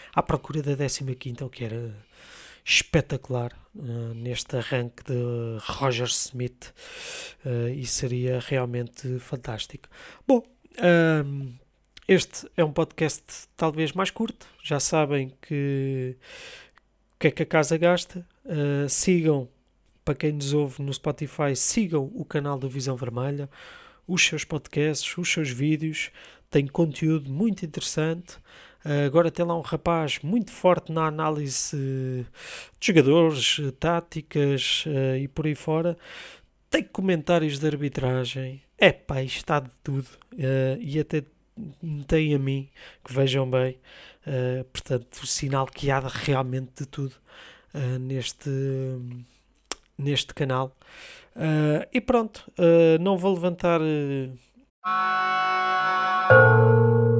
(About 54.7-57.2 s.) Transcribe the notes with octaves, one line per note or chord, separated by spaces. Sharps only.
F#5 C#6 E6
A#2 A3 C5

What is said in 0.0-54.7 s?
à procura da 15, o que era espetacular uh, neste arranque de Roger Smith uh, e seria realmente fantástico. Bom, este é um podcast talvez mais curto, já sabem que o que é que a casa gasta. Uh, sigam para quem nos ouve no Spotify, sigam o canal do Visão Vermelha, os seus podcasts, os seus vídeos, tem conteúdo muito interessante. Uh, agora tem lá um rapaz muito forte na análise de jogadores, uh, táticas e por aí fora. Tem comentários de arbitragem. É pá, está de tudo. e até tem a mim, que vejam bem. portanto, o sinal que há realmente de tudo neste neste canal. E pronto, não vou levantar